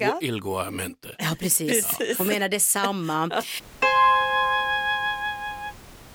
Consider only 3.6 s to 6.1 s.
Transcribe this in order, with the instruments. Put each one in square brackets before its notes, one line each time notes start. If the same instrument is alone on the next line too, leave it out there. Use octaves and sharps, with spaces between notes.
[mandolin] C5 [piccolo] G#5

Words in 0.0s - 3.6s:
Ilgo, ilgoamente. Ja precis, hon menar detsamma.